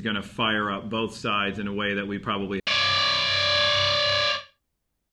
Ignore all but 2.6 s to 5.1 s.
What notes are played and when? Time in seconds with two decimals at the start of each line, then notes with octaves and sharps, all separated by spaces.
2.67 C#5 D5